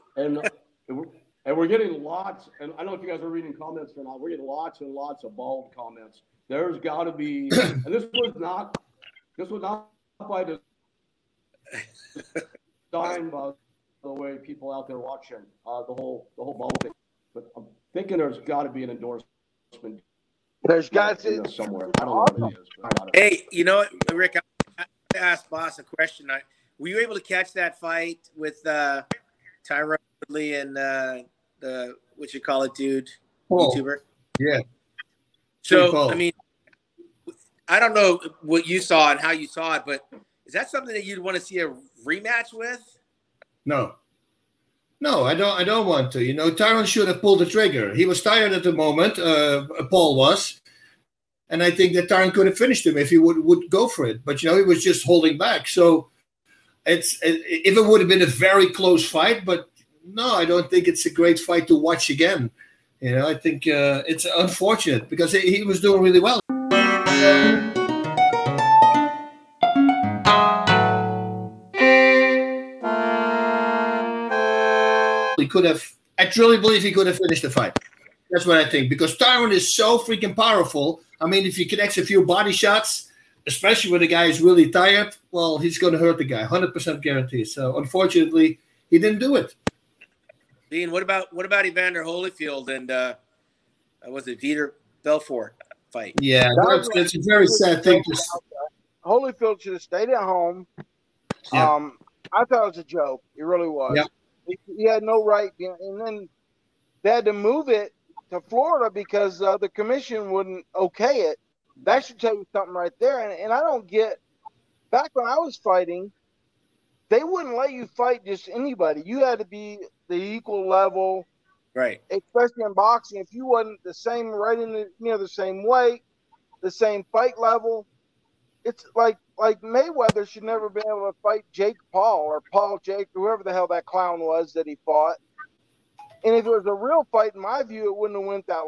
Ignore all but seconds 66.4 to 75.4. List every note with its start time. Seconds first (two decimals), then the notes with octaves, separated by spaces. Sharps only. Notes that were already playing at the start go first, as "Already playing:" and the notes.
66.49 C4
66.71 G3 A#3 F#4 D6 E6
67.06 C#3 F#3 C#4
67.20 D5 F#6
67.43 A3
67.76 F#4
67.89 D#4
68.04 D#3
68.17 F#5
68.33 A#4
68.46 C#3
68.58 A5
68.82 D#5
68.94 D4
69.63 F5
69.76 C#4
69.89 F#5
70.03 G#2
70.25 F#3 G#3 D#5 E5
70.67 A2 F#3 B4
71.75 C4 G4
72.83 A3 A#3 F4
74.30 A3 C5 G5 G#5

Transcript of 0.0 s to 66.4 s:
And, and, we're, and we're getting lots, and I don't know if you guys are reading comments or not. We're getting lots and lots of bald comments. There's got to be, and this was not, this was not by the design by the way people out there watching uh, the whole the whole bald thing. But I'm thinking there's got to be an endorsement. There's got to be somewhere. I don't know what it is. Hey, you know what, Rick? I, I asked Bas a question. I, were you able to catch that fight with uh, Tyron Woodley and uh, the what you call it, dude, Paul. YouTuber? Yeah. So Paul. I mean, I don't know what you saw and how you saw it, but is that something that you'd want to see a rematch with? No. No, I don't. I don't want to. You know, Tyron should have pulled the trigger. He was tired at the moment. Uh, Paul was, and I think that Tyron could have finished him if he would would go for it. But you know, he was just holding back. So it's if it would have been a very close fight, but no, I don't think it's a great fight to watch again. You know, I think uh, it's unfortunate because he, he was doing really well.